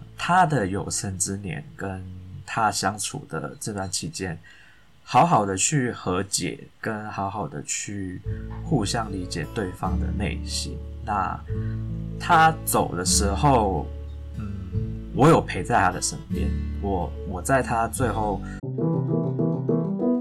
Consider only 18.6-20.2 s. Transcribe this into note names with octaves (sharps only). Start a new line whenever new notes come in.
C3
E3 A3
C3
E3 A3
C3
E3 A3
C3
E3 A3
G3
B3 E4